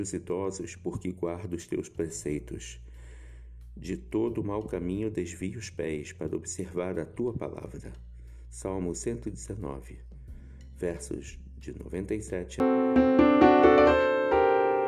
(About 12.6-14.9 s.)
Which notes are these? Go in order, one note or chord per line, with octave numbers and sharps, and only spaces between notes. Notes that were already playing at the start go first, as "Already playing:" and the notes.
Already playing: C4 F#4 A4
C4
D4
D4 F#4
F#4 A4
D5
A4 C5
G4 A#4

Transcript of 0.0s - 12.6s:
os idosos, porque guardo os teus preceitos. De todo mau caminho desvio os pés para observar a tua palavra. Salmo 119, versos de 97